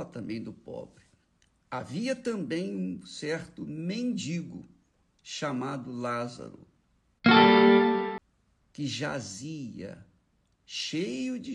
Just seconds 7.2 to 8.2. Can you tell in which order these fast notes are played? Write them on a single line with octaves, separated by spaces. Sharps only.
A#3 F#4 A4 G4 G3